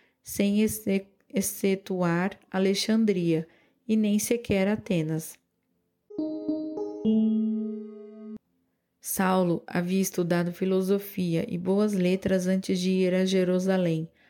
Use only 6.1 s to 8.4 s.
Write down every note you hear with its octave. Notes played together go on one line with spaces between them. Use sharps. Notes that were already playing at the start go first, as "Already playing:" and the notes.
Already playing: G#4
D#4
D#4
G#4
A3